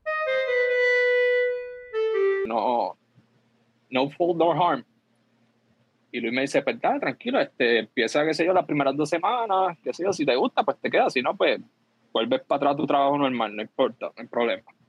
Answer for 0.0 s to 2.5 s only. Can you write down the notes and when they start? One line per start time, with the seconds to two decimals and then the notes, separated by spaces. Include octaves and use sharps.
0.06 D#5
0.27 C5
0.47 B4
0.68 B4
1.93 A4
2.14 G4